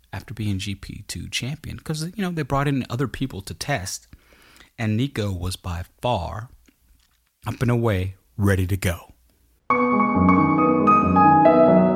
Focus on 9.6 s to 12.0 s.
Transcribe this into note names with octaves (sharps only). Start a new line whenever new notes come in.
B3 C#6
G#3
C#6
F#2
C#6
D#3
B3 D#6
G#3
D#6
F#2
G#5
D#3
B3 E5
F#3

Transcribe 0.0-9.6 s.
after being GP2 champion because, you know, they brought in other people to test, and Nico was by far up and away ready to go